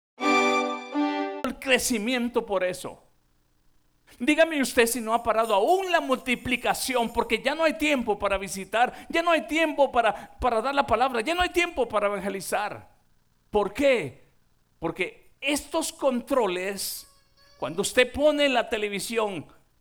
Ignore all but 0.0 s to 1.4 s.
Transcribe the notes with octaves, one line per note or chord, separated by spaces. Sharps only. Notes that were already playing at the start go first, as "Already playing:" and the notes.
B3 D4 G4 D6
D4
G4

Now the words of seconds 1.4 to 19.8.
el crecimiento por eso. Dígame usted si no ha parado aún la multiplicación, porque ya no hay tiempo para visitar, ya no hay tiempo para, para dar la palabra, ya no hay tiempo para evangelizar. ¿Por qué? Porque estos controles, cuando usted pone la televisión